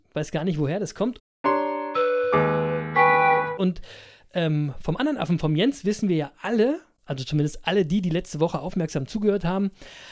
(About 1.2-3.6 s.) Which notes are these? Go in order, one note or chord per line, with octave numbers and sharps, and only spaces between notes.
D4 G4 C#5 A#5 C6
B4 E6
D#2 G#3 D6
B4 G5 G#5 C#6 B6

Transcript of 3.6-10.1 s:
Und ähm, vom anderen Affen, vom Jens, wissen wir ja alle, also zumindest alle die, die letzte Woche aufmerksam zugehört haben,